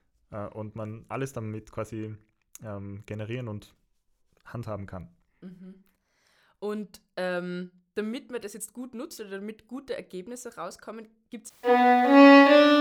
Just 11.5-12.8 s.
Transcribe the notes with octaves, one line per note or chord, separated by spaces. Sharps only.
B3
C#4
D4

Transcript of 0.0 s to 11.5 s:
Äh, und man alles damit quasi ähm, generieren und handhaben kann. Mhm. Und ähm, damit man das jetzt gut nutzt oder damit gute Ergebnisse rauskommen, gibt es